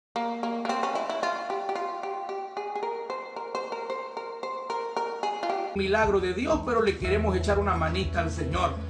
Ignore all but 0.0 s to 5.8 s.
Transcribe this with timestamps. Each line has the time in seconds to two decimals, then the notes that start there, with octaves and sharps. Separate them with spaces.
0.16 A#3
0.43 A#3
0.65 A#3
0.69 C4
0.83 C#4
0.95 E4
1.09 E4
1.23 F4
1.50 G4
1.69 G4
1.76 F4
2.03 G4
2.29 G4
2.57 G#4
2.75 G#4
2.83 A#4
3.10 C5
3.36 A#4
3.55 C5
3.72 A#4
3.90 C5
4.17 A#4
4.43 C5
4.70 A#4
4.97 A#4
5.23 G#4
5.43 F4
5.50 G4